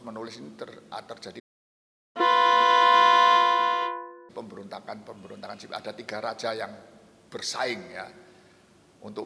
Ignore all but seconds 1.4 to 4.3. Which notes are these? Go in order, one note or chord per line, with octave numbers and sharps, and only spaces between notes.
F4 B4